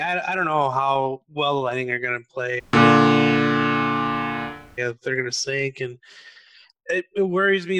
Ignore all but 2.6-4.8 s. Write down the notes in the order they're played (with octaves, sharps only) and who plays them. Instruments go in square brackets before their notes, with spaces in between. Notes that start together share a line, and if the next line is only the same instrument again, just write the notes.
[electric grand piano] A#2 D3